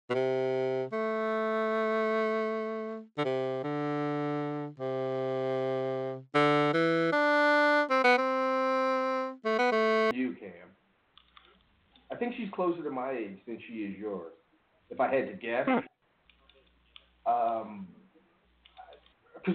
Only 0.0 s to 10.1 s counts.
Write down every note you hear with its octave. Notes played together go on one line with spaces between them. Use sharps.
B2
C3
A3
D3
C3
D3
C3
D3
E3
D4
C4
B3
C4
A3
B3
A3